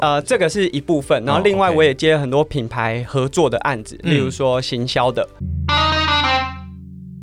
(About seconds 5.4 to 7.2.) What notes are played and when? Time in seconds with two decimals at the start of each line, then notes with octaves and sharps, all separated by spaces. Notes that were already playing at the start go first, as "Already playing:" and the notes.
Already playing: E2 C#3 F#3
5.69 D4
5.77 D#4
5.92 D#4
6.08 D4
6.24 C4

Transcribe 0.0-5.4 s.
呃，这个是一部分。然后另外我也接很多品牌合作的案子，例如说行销的。